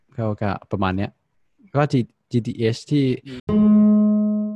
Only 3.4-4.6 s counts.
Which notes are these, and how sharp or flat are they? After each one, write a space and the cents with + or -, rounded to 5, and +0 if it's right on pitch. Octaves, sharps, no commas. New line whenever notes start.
G#3 +25